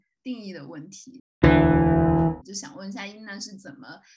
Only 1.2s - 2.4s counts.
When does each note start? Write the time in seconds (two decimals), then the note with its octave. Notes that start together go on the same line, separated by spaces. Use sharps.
1.43 E1 D2 D3 E3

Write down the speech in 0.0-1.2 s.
定义的问题。